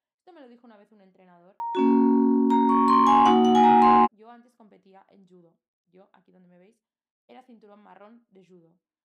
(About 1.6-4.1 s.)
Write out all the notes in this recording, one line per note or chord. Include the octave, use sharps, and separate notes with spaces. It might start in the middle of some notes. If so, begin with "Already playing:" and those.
Already playing: A#5
A#3 C#4 F#4
A#5
C#6
C6
G#5
A#3 D#4 F#4 F#5
F#5
G#5
A#5
C6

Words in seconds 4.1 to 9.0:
Yo antes competía en judo. Yo, aquí donde me veis, era cinturón marrón de judo.